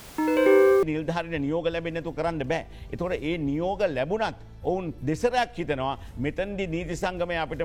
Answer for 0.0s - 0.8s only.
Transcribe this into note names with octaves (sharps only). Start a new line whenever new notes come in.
D#4
B4
C5
G4